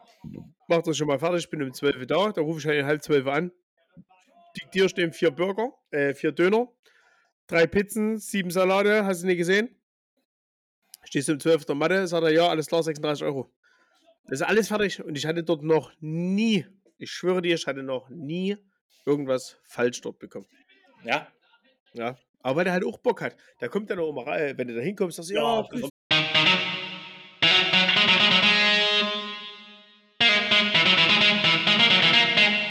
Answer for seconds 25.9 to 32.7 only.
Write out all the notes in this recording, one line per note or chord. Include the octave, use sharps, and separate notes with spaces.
D#3
D#3
F#3
E3
F#3
F#3
G#3
F#3
G#3
F#3
G#3
A#3
G#3
G#3
E3
F#3
E3
G#3
G#3
E3
G#3
A#3
F#3
E3
A#3
G#3